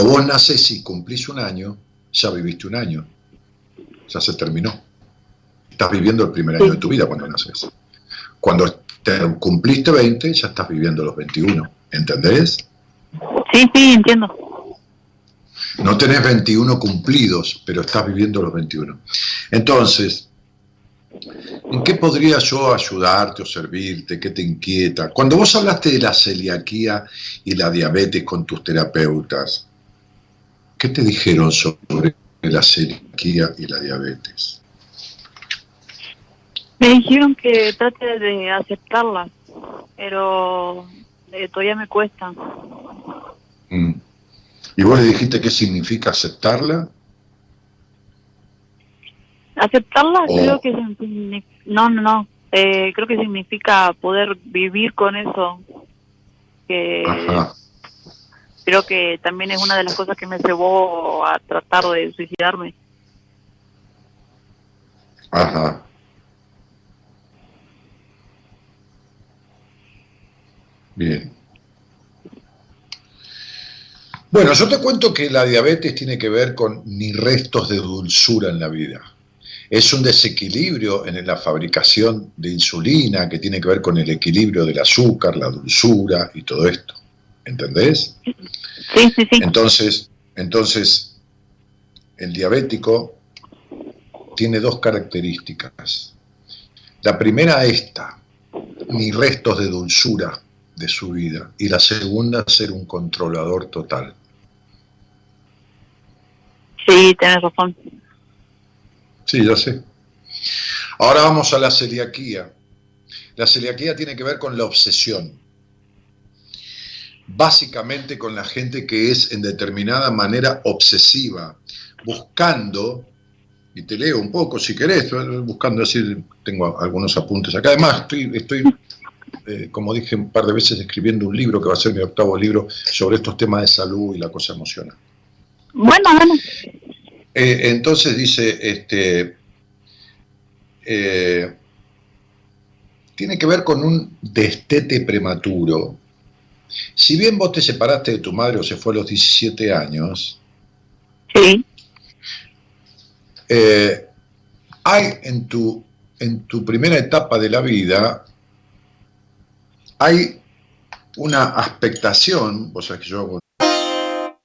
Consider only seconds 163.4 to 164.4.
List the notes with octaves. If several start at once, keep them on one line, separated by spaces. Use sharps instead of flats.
C4 D#4 F4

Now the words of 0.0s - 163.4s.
vos naces y cumplís un año, ya viviste un año. Ya se terminó. Estás viviendo el primer año de tu vida cuando naces. Cuando te cumpliste 20, ya estás viviendo los 21. ¿Entendés? Sí, sí, entiendo. No tenés 21 cumplidos, pero estás viviendo los 21. Entonces, ¿en qué podría yo ayudarte o servirte? ¿Qué te inquieta? Cuando vos hablaste de la celiaquía y la diabetes con tus terapeutas, ¿qué te dijeron sobre la celiaquía y la diabetes? Me dijeron que trate de aceptarlas, pero eh, todavía me cuesta. Mm. ¿Y vos le dijiste qué significa aceptarla? Aceptarla Oh. creo que no, no, no. Eh, creo que significa poder vivir con eso. Que Ajá. creo que también es una de las cosas que me llevó a tratar de suicidarme. Ajá. Bien. Bueno, yo te cuento que la diabetes tiene que ver con ni restos de dulzura en la vida. Es un desequilibrio en la fabricación de insulina que tiene que ver con el equilibrio del azúcar, la dulzura y todo esto. ¿Entendés? Sí, sí, sí. Entonces, entonces, el diabético tiene dos características. La primera esta, ni restos de dulzura de su vida. Y la segunda, ser un controlador total. Sí, tenés razón. Sí, ya sé. Ahora vamos a la celiaquía. La celiaquía tiene que ver con la obsesión. Básicamente con la gente que es en determinada manera obsesiva, buscando, y te leo un poco si querés, buscando decir, tengo algunos apuntes acá. Además, estoy, estoy eh, como dije un par de veces, escribiendo un libro que va a ser mi octavo libro sobre estos temas de salud y la cosa emocional. Bueno, bueno. Eh, entonces dice, este, eh, tiene que ver con un destete prematuro. Si bien vos te separaste de tu madre o se fue a los 17 años, Sí, eh, hay en tu, en tu primera etapa de la vida, hay una aspectación, o sea que yo hago